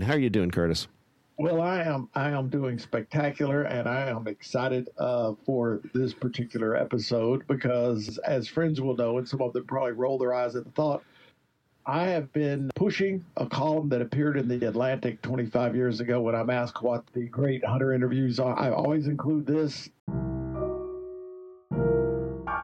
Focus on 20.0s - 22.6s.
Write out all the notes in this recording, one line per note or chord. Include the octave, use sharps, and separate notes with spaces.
C2
F#4 D#5 D6
C2 F3 A#4
G#5 A5 C#6 D6 F6 G6